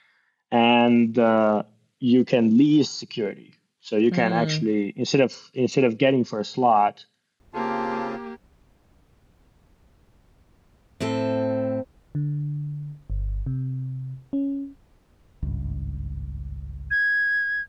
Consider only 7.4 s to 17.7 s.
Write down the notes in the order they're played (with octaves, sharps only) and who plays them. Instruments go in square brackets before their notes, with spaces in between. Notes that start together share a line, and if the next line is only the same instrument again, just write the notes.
[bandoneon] C#3 C4 F4 [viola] A#3 G4 [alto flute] A5
[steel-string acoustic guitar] A2 C4 A4
[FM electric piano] D3
G1
C3
C#4
[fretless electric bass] G#1 C#2 G2
[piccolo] G#6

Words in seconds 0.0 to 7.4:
and uh, you can lease security. So you can mm. actually instead of instead of getting for a slot,